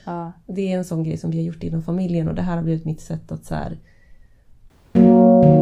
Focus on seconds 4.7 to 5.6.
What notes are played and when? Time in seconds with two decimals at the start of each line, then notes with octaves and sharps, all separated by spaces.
4.95 F#3 A#3
5.43 D#3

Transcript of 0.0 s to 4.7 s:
Ja. Det är en sån grej som vi har gjort inom familjen och det här har blivit mitt sätt att så här,